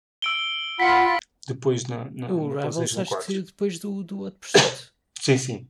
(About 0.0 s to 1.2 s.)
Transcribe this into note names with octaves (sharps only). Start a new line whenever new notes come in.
E6 D7 G7
F4 F#5 B5 B6 C#7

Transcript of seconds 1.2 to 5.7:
depois na, na O na Rivals acho que depois do, do Hot Pursuit. sim, sim.